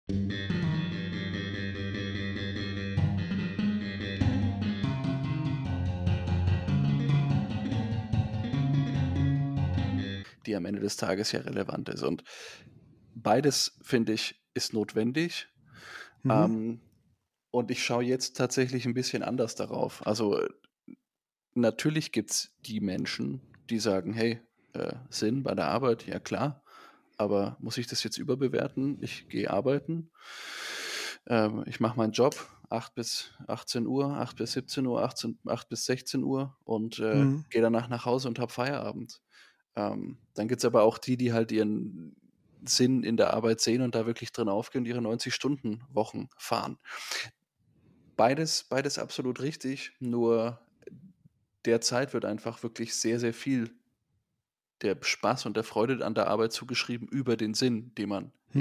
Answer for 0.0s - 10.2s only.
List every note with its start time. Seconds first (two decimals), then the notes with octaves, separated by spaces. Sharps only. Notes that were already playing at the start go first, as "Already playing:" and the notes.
0.09 G2
0.29 G2
0.50 G2 F3
0.62 D#3
0.71 G2 F3
0.91 G2
1.12 G2
1.33 G2
1.53 G2
1.74 G2
1.94 G2
2.14 G2
2.36 G2
2.56 G2
2.76 G2
2.97 G2 D#3
3.17 G2 F3
3.31 G3
3.38 G2 F3
3.59 G2 G#3
3.80 G2
4.00 G2
4.21 G2 C4
4.33 C4
4.42 G2 A#3
4.62 G2 G#3
4.83 C3
5.04 C3 F3
5.23 C3 D#3
5.45 C3
5.65 F2
5.85 F2
6.06 F2 F3
6.27 F2 F3
6.47 F2 F3
6.68 C#3 G3
6.84 G#3
6.88 C#3
6.99 A#3
7.09 C#3
7.14 F3
7.30 G#2 G3
7.50 G#2 G#3
7.65 C4
7.71 G#2 A#3
7.91 G#2
8.13 G#2
8.33 G#2
8.44 A#3
8.53 C#3 C4
8.73 C#3 C#4
8.86 A#3
8.94 F2 C4
9.15 C#3 C#4
9.36 C#3
9.56 F2
9.77 G2 C4
9.97 G2